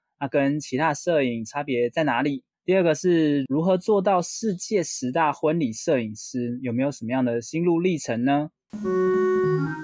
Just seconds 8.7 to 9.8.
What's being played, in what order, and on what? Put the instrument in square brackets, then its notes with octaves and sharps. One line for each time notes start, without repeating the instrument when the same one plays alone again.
[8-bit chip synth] G#3
[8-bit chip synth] F#3 [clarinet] F#4
[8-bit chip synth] G#3
D#3
[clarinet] C#4
D#4